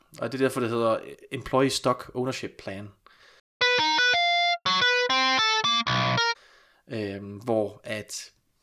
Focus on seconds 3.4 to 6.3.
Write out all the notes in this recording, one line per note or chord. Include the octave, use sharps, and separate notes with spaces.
B4
D#4
B4
F5
F#3
B4
C4
A4
A#3
B1
A#4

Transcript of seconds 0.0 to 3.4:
Og det er derfor, det hedder Employee Stock Ownership Plan,